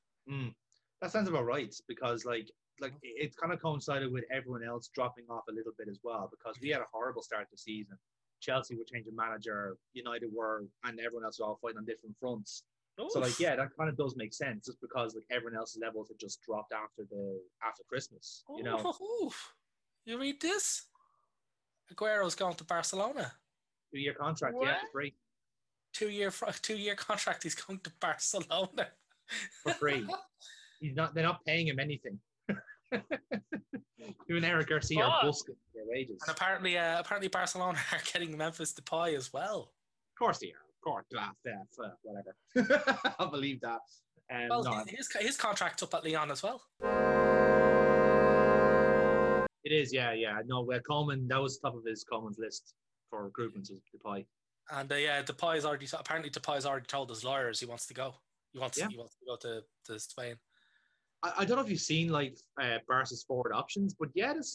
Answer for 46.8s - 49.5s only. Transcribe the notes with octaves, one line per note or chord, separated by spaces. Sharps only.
D2 G#3 B3 G#4 A#4 C5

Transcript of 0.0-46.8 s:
mm. That sounds about right because like like it kind of coincided with everyone else dropping off a little bit as well because we had a horrible start to the season. Chelsea were changing manager, United were, and everyone else was all fighting on different fronts. So like, yeah, that kind of does make sense, just because like everyone else's levels had just dropped after the after Christmas. You know, Ooh, you read this? Aguero's going to Barcelona. two year contract, yeah, What? for free, Two year two year contract. He's going to Barcelona. for free. He's not. They're not paying him anything. Even Eric Garcia are Fuck. busking their wages. And apparently, uh, apparently Barcelona are getting Memphis Depay as well. Of course they are. Of course, blah, blah, blah, whatever. I'll believe that. Um, Well, no, his his contract's up at Lyon as well.